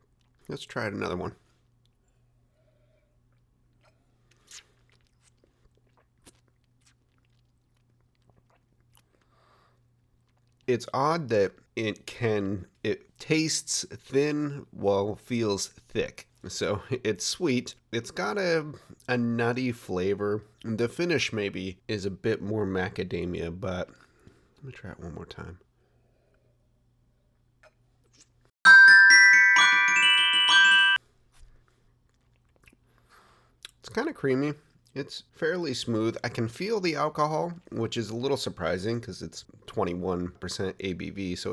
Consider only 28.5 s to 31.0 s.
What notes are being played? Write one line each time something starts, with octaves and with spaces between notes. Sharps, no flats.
B5 E6 G6
A6
B6
C#7
B5 D6 F#6 D7
D7
D7
E7
F#7
G7
F#7
B5 D6 G6 G7
E7
F#7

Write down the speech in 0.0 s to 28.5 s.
Let's try another one. It's odd that it can, it tastes thin while feels thick. So it's sweet. It's got a, a nutty flavor. The finish maybe is a bit more macadamia, but let me try it one more time.